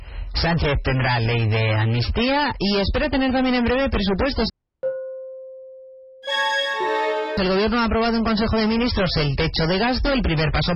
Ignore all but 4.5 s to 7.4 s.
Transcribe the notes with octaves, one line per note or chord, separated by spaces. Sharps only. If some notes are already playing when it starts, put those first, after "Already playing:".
C5
C#5 A5 G#6 A#6
D#4 F#4 A4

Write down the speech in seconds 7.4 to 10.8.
El Gobierno ha aprobado en Consejo de Ministros el techo de gasto, el primer paso